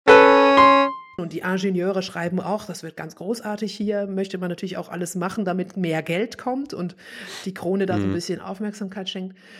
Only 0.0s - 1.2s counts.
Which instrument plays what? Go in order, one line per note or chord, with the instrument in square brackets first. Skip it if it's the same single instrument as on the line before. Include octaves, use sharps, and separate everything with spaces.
[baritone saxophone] C#4 [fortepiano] A4 B4
[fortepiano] C6